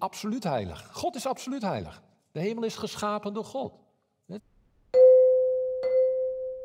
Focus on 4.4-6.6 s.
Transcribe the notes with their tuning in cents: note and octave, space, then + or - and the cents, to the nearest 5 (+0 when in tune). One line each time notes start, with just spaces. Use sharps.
C5 -35
C5 -20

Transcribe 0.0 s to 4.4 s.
absoluut heilig. God is absoluut heilig. De hemel is geschapen door God. Het